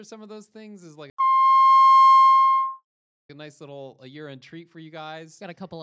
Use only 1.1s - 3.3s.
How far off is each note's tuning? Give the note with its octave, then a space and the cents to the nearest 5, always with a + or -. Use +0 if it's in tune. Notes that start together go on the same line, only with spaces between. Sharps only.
C6 +30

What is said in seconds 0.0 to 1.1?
some of those things as like